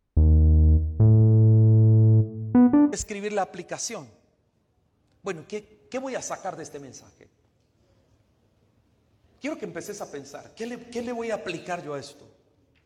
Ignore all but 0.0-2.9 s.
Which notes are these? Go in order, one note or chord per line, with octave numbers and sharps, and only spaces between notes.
D#2
A2
B3
D4